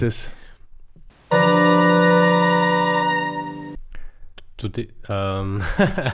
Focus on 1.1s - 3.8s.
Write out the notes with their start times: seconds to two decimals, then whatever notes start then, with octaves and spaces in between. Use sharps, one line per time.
1.31 G1 F3 B4 D5 A#5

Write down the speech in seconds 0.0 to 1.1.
das.